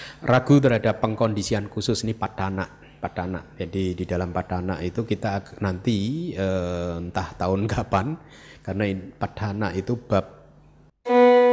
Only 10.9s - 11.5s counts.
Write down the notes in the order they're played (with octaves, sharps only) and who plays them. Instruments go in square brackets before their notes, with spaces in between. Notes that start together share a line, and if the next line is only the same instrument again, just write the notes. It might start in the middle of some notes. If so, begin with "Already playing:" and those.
[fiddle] B3